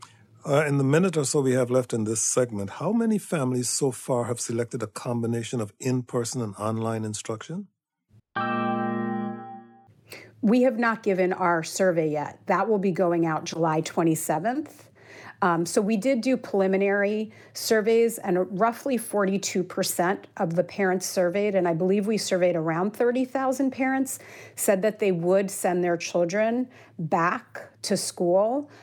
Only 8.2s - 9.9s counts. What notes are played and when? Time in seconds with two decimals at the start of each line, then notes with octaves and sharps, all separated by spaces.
8.36 A#2 G#3 G5 D6 E6